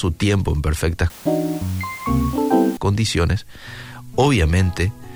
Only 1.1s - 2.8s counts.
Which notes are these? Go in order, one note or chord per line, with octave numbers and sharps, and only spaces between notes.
E3 D4 D#4 F#4
F#2
C6 C7
C#2 C3 A#3 C#6
C4 D4 A4
G3 B3 C4 E4 A4 G5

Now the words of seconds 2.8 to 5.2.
condiciones, obviamente